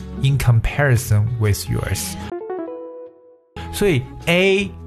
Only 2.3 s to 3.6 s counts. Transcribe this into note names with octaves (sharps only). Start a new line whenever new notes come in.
F4
A4
F#4
E4
B4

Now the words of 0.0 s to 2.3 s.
in comparison with yours.